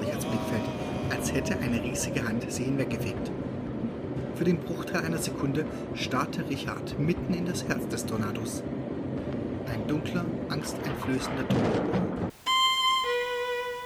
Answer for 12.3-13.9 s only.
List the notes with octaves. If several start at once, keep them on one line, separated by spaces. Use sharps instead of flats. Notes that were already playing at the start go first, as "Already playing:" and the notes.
C6
B4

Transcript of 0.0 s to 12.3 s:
Richards Blickfeld, als hätte eine riesige Hand sie hinweggefegt. Für den Bruchteil einer Sekunde starrte Richard mitten in das Herz des Tornados. Dunkler, angsteinflößender Tunnel,